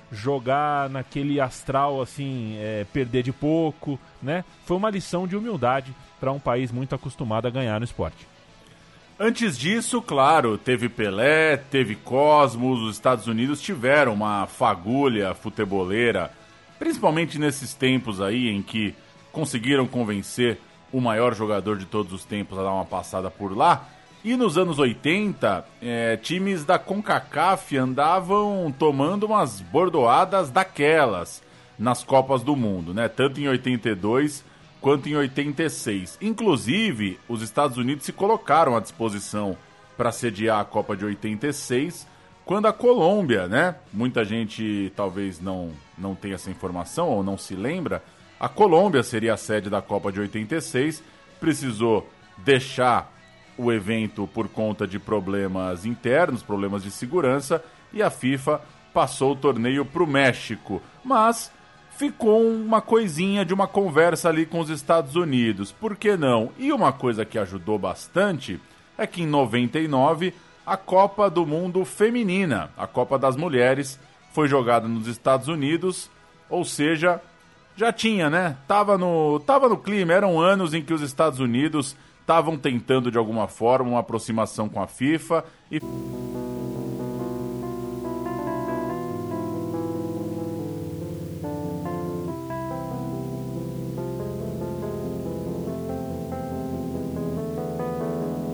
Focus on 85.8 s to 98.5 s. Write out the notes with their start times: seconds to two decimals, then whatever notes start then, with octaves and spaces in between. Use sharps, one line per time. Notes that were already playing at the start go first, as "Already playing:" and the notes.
Already playing: C2 B2 E4
85.93 C2
86.13 B2
86.35 B2
86.56 C2
86.77 C2
86.99 B2
87.19 B2 F4
87.40 C2
87.62 C2 F4
87.83 B2
88.04 B2 E4
88.25 C2 F4
88.39 D4
88.46 C2 E4
88.68 B2 E4
88.89 E3 F4
89.10 G#2
89.31 G#2 E4
89.53 E3
89.74 E3
89.95 G#2
90.16 G#2
90.38 E3
90.59 D3
90.80 F2
91.01 F3
91.23 F2
91.43 D3 D4
91.64 F2
91.85 F3 F4
92.07 F2
92.28 C3 E4
92.49 C2 E4
92.70 E3 C4
92.91 C2 B3
93.13 C3
93.34 C2
93.55 E3 F3
93.76 C2
93.97 C3 F3
94.19 F2 G#3
94.40 E3 A3
94.61 F2 F3
94.82 C3 G#3
95.04 F2
95.25 E3
95.46 F2
95.67 C3 A3
95.89 E2 C4
96.10 E3
96.30 E2 C4
96.52 C3 G#3
96.73 E2 F3
96.94 E3 G#3
97.16 E2 G#3
97.37 D3 A3
97.58 E2 B3
97.79 F3 B3
98.01 E2 A3
98.21 D3 G#3